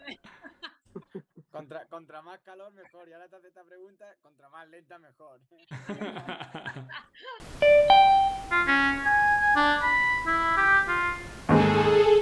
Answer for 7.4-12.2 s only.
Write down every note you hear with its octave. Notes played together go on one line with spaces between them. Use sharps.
D5
G5
F4
C#4
G#5
G#5
D4
B5
E4
G4
F4
D#2 G#2 G#4 A4